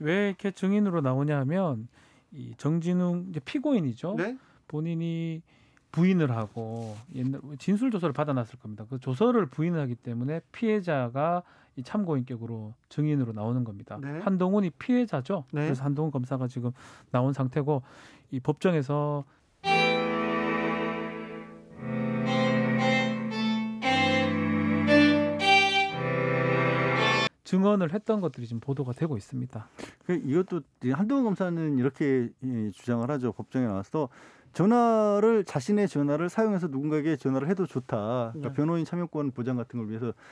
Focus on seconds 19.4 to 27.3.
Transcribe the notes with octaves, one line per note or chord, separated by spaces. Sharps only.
E2 E3 A3 G4 G5
E2 C3 A3
C4 C5
C4 C5
A3 A4
G2 E3 A3 C4 C5
D4 D5
G4 G5
E2 C3 E3 G3
A3 A4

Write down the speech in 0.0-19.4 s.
왜 이렇게 증인으로 나오냐면 이 정진웅 이제 피고인이죠. 네? 본인이 부인을 하고 옛날 진술 조서를 받아놨을 겁니다. 그 조서를 부인하기 때문에 피해자가 이 참고인격으로 증인으로 나오는 겁니다. 네. 한동훈이 피해자죠. 네. 그래서 한동훈 검사가 지금 나온 상태고 이 법정에서